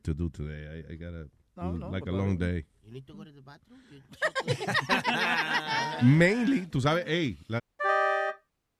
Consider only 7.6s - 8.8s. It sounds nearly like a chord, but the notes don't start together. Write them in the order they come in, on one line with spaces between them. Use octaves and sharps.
D5 G4 D#5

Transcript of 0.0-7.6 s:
to do today. I, I got a, No, no, like a no long day. You need to go to the bathroom? Mainly, tú sabes, hey, la